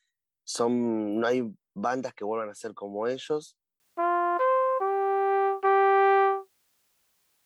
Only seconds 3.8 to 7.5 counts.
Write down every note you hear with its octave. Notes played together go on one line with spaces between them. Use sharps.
F4
C5
G4
G4